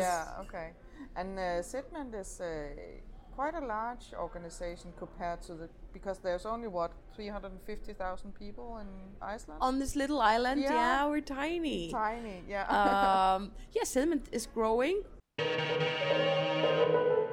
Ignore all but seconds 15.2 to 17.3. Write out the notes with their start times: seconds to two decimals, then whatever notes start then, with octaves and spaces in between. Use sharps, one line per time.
15.39 D#3 B4
15.59 D#3
15.69 B4
15.80 D#3
16.01 C#5
16.10 C5
16.19 C#5
16.63 C5
16.73 A#4
16.80 B4
16.94 B4
17.10 A4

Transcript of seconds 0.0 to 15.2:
Yeah. Okay. And uh, Siðmennt is uh, quite a large organization compared to the because there's only what 350,000 people in Iceland. On this little island, Yeah. yeah, we're tiny. Tiny. Yeah. um, yeah, Siðmennt is growing